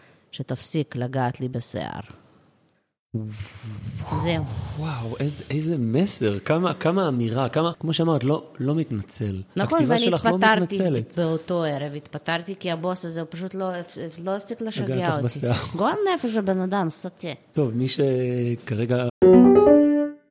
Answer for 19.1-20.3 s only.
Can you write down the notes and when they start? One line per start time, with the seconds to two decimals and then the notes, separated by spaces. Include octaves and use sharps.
19.22 F#3
19.33 B3
19.44 G4
19.55 G#4
19.66 D4